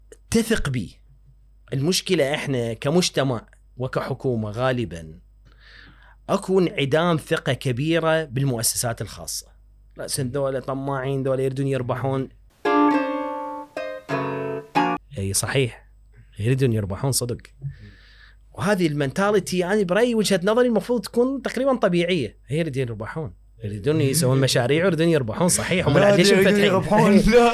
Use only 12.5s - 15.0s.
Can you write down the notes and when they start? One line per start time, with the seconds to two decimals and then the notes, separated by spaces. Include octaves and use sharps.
12.65 D4 F4 G#4
12.91 C#4 D4 C5
13.77 C5 D#5
14.09 F#2 C#3 F#3 A3 B4
14.75 F3 A#3 D4 F#4 G#5 A#5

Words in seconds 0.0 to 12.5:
تثق بي. المشكلة إحنا كمجتمع وكحكومة غالبا اكو انعدام ثقة كبيرة بالمؤسسات الخاصة. راس ذولا طماعين ذولا يريدون يربحون.